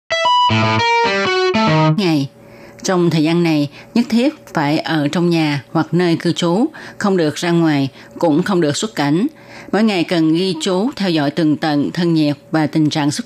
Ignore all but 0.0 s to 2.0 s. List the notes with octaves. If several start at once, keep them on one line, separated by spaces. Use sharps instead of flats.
E5
B5
A2
A2
A#4
G3
F#4
A3
D#3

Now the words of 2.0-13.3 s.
ngày. Trong thời gian này, nhất thiết phải ở trong nhà hoặc nơi cư trú, không được ra ngoài, cũng không được xuất cảnh. Mỗi ngày cần ghi chú theo dõi từng tận thân nhiệt và tình trạng sức